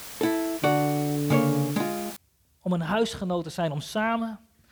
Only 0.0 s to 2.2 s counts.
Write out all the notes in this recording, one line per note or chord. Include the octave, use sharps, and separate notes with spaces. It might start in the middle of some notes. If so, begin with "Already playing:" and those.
E4 A4
D3 F#4 A4 D5
C#3 A#3 C#5
G#3 F4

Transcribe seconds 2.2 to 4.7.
Om een huisgenoot te zijn, om samen